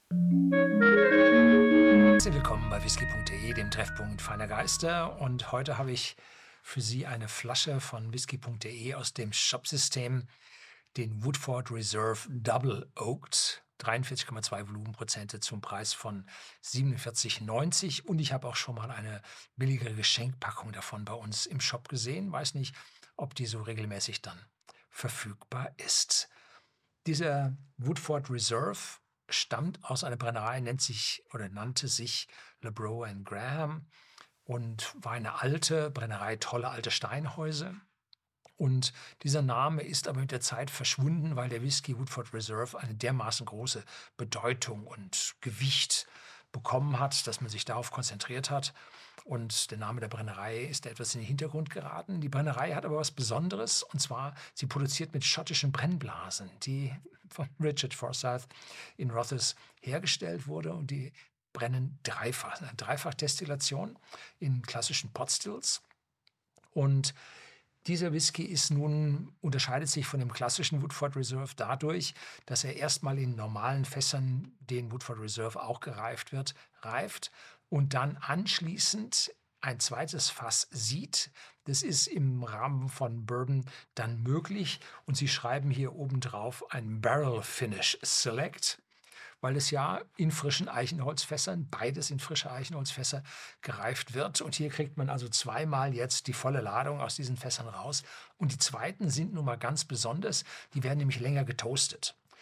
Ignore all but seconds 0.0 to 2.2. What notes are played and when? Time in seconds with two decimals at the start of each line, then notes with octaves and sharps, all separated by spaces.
0.11 F3
0.31 C#4
0.52 D#4 C#5
0.72 G#3
0.81 A#4
0.92 G#4 C#5
1.03 C5
1.11 D#4 C#5
1.32 A#3
1.52 G#4
1.71 D#4
1.91 G#3